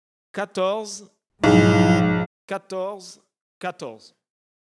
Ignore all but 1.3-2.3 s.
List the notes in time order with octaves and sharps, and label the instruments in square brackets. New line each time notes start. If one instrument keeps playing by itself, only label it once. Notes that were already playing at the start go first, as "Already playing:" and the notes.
[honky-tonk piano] B1 [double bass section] G#2 F3 [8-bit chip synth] F#3 E4 [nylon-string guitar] D#4 G#4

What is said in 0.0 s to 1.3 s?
14,